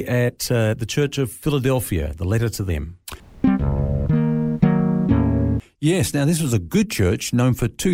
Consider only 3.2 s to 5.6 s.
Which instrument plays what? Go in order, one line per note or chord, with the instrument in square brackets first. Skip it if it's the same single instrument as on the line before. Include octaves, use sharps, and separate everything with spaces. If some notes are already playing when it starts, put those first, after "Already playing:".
[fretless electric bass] G3 C4
F1 C#2
D#3 A#3
D#3 F#3 A#3
D#2 A2 A#3 C#4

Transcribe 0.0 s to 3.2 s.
at uh, the Church of Philadelphia, the letter to them.